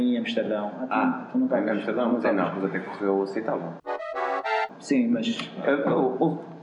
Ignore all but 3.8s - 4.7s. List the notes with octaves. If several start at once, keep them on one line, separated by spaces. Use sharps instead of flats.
D4 F#4 G#4 B4 D#5
D#5 E5
C#4 F#4 G4 B4 C#5 E5
A4 E5 F5 G5 A5 A#5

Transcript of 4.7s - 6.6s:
Sim, mas Uh, uh, uh,